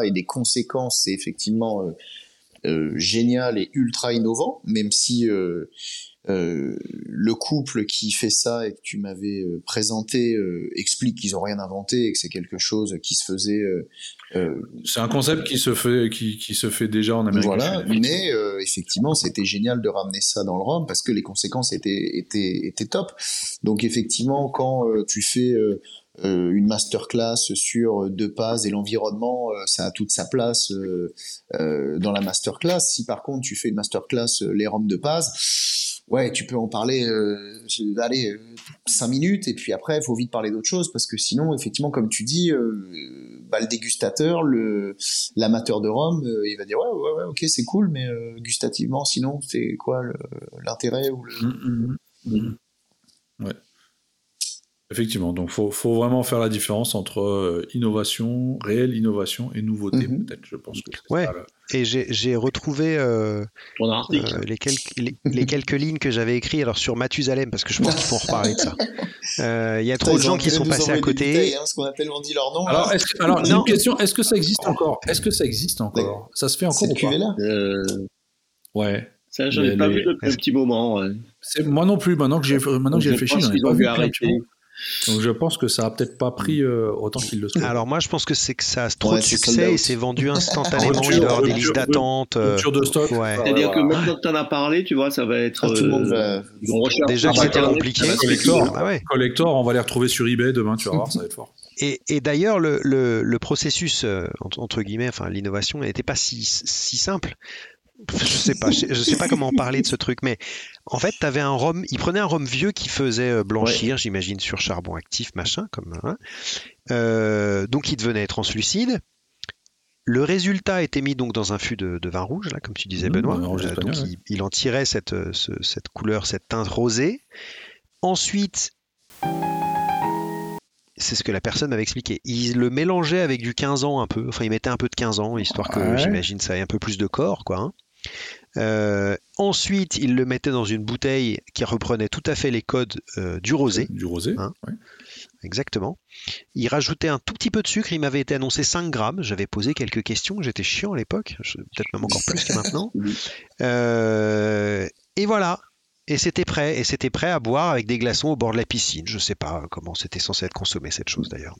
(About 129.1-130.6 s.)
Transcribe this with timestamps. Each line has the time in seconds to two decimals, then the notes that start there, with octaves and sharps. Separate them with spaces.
129.22 E3 G3 C#4 E4 G5
129.42 G#5
129.62 G#5
129.75 G#5
129.89 G5
130.02 E3 G#3 E4 A#5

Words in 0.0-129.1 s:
a et des conséquences, c'est effectivement euh, euh, génial et ultra innovant, même si euh, le couple qui fait ça et que tu m'avais présenté explique qu'ils ont rien inventé et que c'est quelque chose qui se faisait. C'est un concept qui se fait qui, qui se fait déjà en Amérique. Voilà, mais effectivement, c'était génial de ramener ça dans le Rhum parce que les conséquences étaient étaient étaient top. Donc effectivement, quand tu fais euh, une masterclass sur deux pages et l'environnement, ça a toute sa place euh, dans la masterclass. Si par contre tu fais une masterclass les roms de pages ouais, tu peux en parler, euh, allez, euh, cinq minutes, et puis après, il faut vite parler d'autre chose, parce que sinon, effectivement, comme tu dis, euh, bah, le dégustateur, le l'amateur de rhum, euh, il va dire ouais, ouais, ouais, ok, c'est cool, mais gustativement, sinon, c'est quoi l'intérêt ou. Mmh, mmh, mmh. Ouais. Effectivement, donc faut, faut vraiment faire la différence entre euh, innovation, réelle innovation et nouveauté, mhm. peut-être. Je pense que ouais. Et j'ai retrouvé euh, euh, les, quelques, les, quelques lignes que j'avais écrites alors sur Mathusalem, parce que je pense qu'il faut en reparler de ça. Il y a trop de gens qui sont passés à côté. Hein, ce qu'on appelle, on dit leur nom. Alors, est -ce, alors une question est-ce que ça existe encore? Est-ce que ça existe encore? Ça se fait encore ou pas? là Ouais. Ça, j'en ai pas vu depuis un petit moment. Moi non plus. Maintenant que j'ai maintenant que j'ai réfléchi, j'en ai pas vu arrêté. Donc je pense que ça a peut-être pas pris euh, autant qu'il le souhaite. Alors moi je pense que c'est que ça a trop de succès et c'est vendu instantanément. il doit y avoir des listes d'attente. Euh, de stock. C'est-à-dire que même quand tu en as parlé, tu vois, ça va être. Ah, tout le monde euh, va. Déjà que c'était compliqué. Collector, ah ouais. Collector, on va les retrouver sur eBay demain, tu vas voir, ça va être fort. Et, et d'ailleurs, le, le, le, processus, entre guillemets, enfin l'innovation, n'était pas si, si simple je sais pas, je sais pas comment parler de ce truc, mais en fait, avais un rhum, il prenait un rhum vieux qui faisait euh, blanchir, j'imagine sur charbon actif, machin, comme hein. euh, donc il devenait translucide. Le résultat était mis donc dans un fût de, vin rouge, là, comme tu disais, mmh, Benoît. Euh, donc il, en tirait cette, cette couleur, cette teinte rosée. Ensuite,